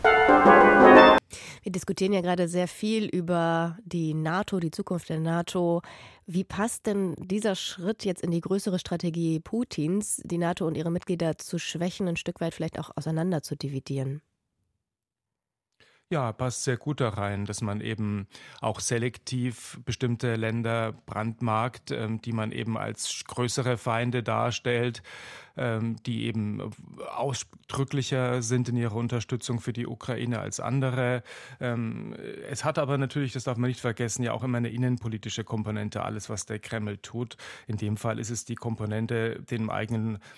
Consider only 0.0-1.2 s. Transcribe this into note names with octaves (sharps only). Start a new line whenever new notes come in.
A4 F5 F#5
D4 G4 C5
G#3 F4 G4 B4 C#5
B4
C4 F#4 A4 C#5 D#5
D#4 C5 A5